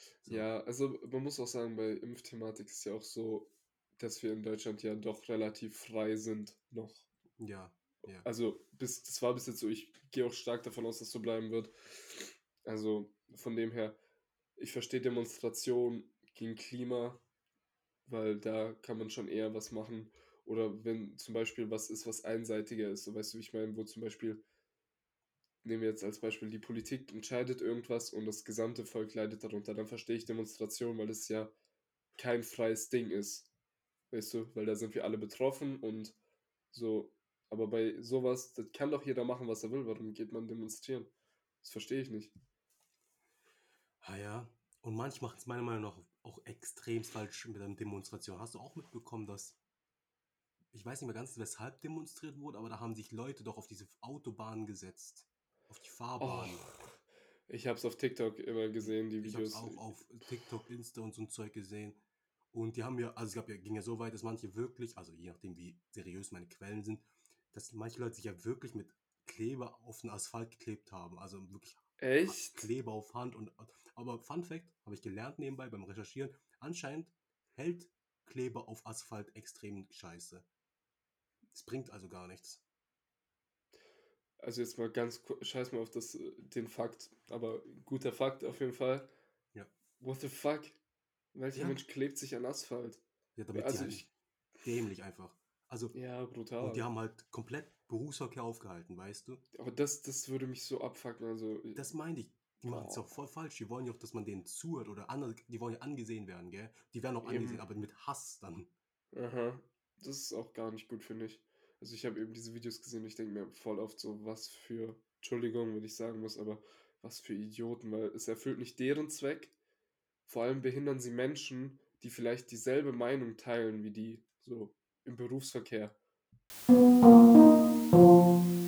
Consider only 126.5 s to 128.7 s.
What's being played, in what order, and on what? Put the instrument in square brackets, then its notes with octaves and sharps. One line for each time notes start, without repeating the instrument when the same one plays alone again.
[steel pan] B3
A#3
D#4
F3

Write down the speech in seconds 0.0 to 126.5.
So. Ja, also man muss auch sagen, bei Impfthematik ist ja auch so, dass wir in Deutschland ja doch relativ frei sind noch. Ja, ja. Also bis, das war bis jetzt so, ich gehe auch stark davon aus, dass so bleiben wird. Also von dem her, ich verstehe Demonstrationen gegen Klima, weil da kann man schon eher was machen. Oder wenn zum Beispiel was ist, was einseitiger ist, so weißt du, wie ich meine, wo zum Beispiel, nehmen wir jetzt als Beispiel, die Politik entscheidet irgendwas und das gesamte Volk leidet darunter, dann verstehe ich Demonstrationen, weil es ja kein freies Ding ist. Weißt du, weil da sind wir alle betroffen und so. Aber bei sowas, das kann doch jeder machen, was er will. Warum geht man demonstrieren? Das verstehe ich nicht. Ah ja. Und manche machen es meiner Meinung nach auch extrem falsch mit einer Demonstration. Hast du auch mitbekommen, dass ich weiß nicht mehr ganz, weshalb demonstriert wurde, aber da haben sich Leute doch auf diese Autobahn gesetzt. Auf die Oh, Fahrbahn. ich habe es auf TikTok immer gesehen, die Ich habe Videos. auch auf TikTok, Insta und so ein Zeug gesehen. Und die haben ja, also es gab ja, ging ja so weit, dass manche wirklich, also je nachdem wie seriös meine Quellen sind, dass manche Leute sich ja wirklich mit Kleber auf den Asphalt geklebt haben. Also wirklich Echt? Kleber auf Hand und aber Fun Fact habe ich gelernt nebenbei beim Recherchieren. Anscheinend hält Kleber auf Asphalt extrem scheiße. Es bringt also gar nichts. Also jetzt mal ganz kurz, scheiß mal auf das, äh, den Fakt, aber guter Fakt auf jeden Fall. Ja. What the fuck? Welcher Ja. Mensch klebt sich an Asphalt? Ja, damit Also die halt ich- dämlich einfach. Also Ja, brutal. und die haben halt komplett Berufsverkehr aufgehalten, weißt du? aber das, das würde mich so abfucken. Also, Das meine ich. Die machen es auch voll falsch. Die wollen ja auch, dass man denen zuhört oder andere, die wollen ja angesehen werden, gell? Die werden auch Eben. angesehen, aber mit Hass dann. aha. Das ist auch gar nicht gut, finde ich. Also ich habe eben diese Videos gesehen und ich denke mir voll oft so, was für, Entschuldigung, wenn ich sagen muss, aber was für Idioten, weil es erfüllt nicht deren Zweck. Vor allem behindern sie Menschen, die vielleicht dieselbe Meinung teilen wie die, so im Berufsverkehr.